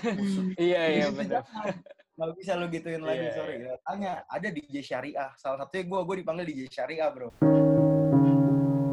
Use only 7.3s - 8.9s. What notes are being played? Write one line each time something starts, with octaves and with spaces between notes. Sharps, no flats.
D#3 C#4
D#3
C#3
C#3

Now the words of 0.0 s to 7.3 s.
busuk. Iya iya benar. Nggak bisa lu gituin lagi, Iya, sorry. Tanya, ada DJ syariah. Salah satunya gue, gue dipanggil DJ syariah, bro.